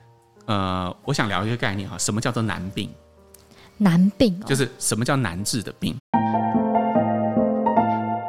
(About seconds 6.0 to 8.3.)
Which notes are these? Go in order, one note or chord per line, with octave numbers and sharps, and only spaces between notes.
A2 G5 A#5
F5 A5
A3 C4
F5 A5
A2 D#5 G5
A3 C4
A#5
A2 F5 A5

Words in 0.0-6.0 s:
呃，我想聊一个概念哈，什么叫做难病？难病、哦、就是什么叫难治的病？